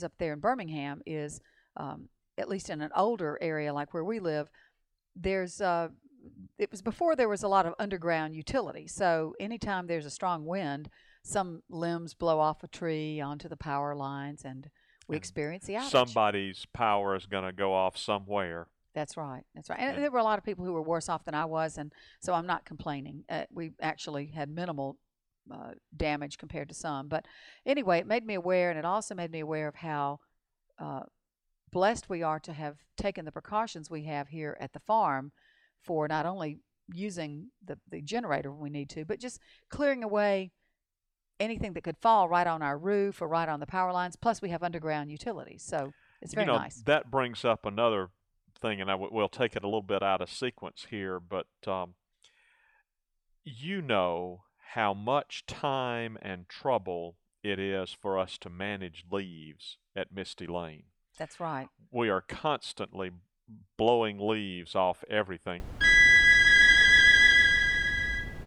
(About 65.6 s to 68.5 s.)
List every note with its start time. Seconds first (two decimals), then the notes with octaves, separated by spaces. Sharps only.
65.81 G#6 B6